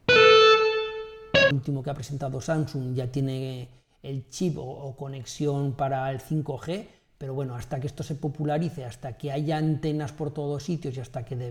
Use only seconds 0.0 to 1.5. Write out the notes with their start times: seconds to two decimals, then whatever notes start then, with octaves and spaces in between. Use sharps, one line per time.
0.09 B4
0.16 A4
1.35 C#5